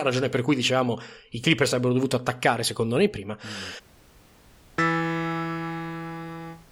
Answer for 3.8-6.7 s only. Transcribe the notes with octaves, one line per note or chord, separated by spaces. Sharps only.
E3 E6 A6 B6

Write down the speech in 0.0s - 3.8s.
Ragione per cui dicevamo i Clippers avrebbero dovuto attaccare, secondo noi, prima. Mm.